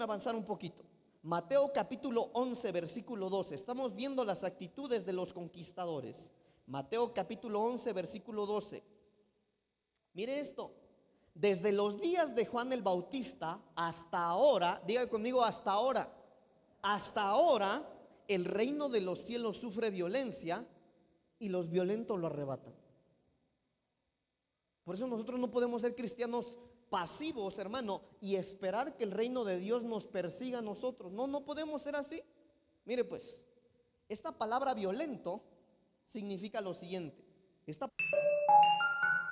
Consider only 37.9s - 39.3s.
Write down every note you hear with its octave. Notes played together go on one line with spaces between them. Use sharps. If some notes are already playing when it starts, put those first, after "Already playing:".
E7
D5
G#5
F7
F6
F#6